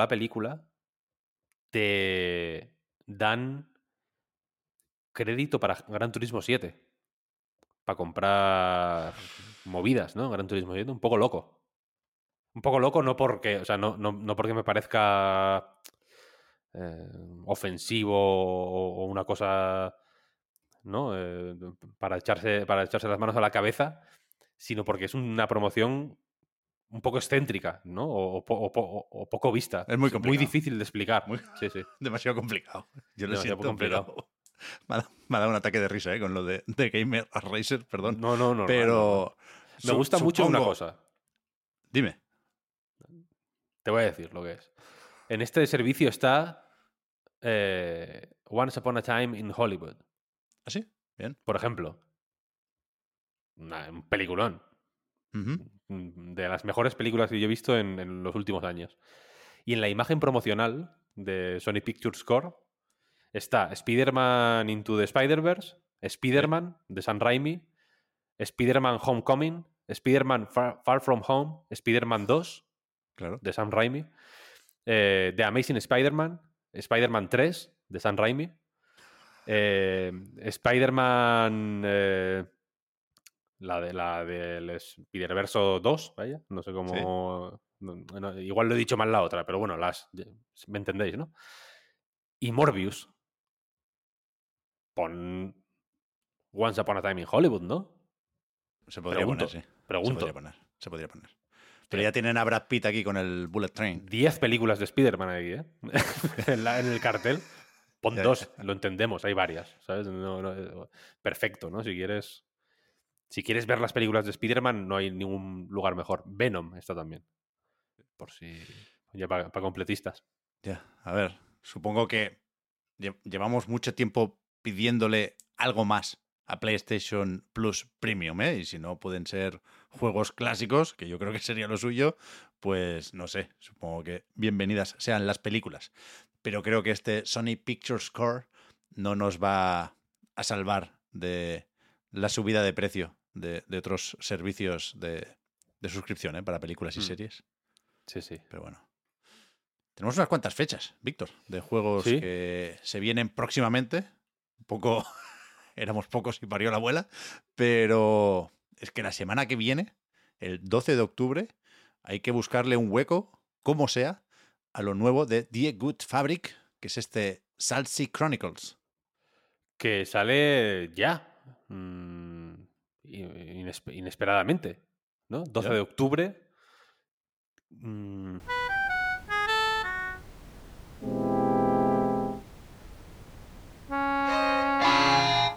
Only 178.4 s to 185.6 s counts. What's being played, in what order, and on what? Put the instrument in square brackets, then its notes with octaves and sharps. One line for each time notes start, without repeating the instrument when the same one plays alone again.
[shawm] B4
G5
F#5
G#4
A4
F#4
[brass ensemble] B2 E3 G#3 C4 E4 G4
[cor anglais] C#4
[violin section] C5 D#5
[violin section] D4 F4 G#4 [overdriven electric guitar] F5 B5